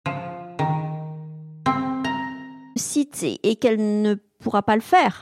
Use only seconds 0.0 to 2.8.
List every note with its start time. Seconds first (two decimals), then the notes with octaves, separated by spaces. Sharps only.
0.06 F3
0.59 D#3
1.66 C4
2.04 A#5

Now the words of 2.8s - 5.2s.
site et, qu'elle ne pourra pas le faire